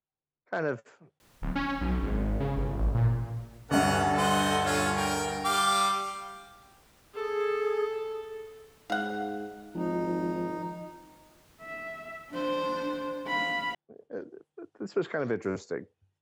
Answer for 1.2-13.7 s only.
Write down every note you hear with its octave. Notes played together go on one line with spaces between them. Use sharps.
D1
C#4
B1
G#1
C#3
G1
A1
A#2
D2 G2 C#4 A4 F#5
C5 D#5 F#5
C#4 F4 C#5
A#4 G5
G3 F5 G5 D6
G#4 A4
G#2 F5 F#5
G#1 F3 D#4
E5
D4 C5
F5 B5